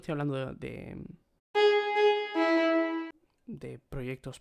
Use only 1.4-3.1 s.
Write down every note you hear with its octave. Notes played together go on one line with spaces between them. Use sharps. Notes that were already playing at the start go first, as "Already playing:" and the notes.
G#4
G#4
E4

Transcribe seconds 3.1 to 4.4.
de, proyectos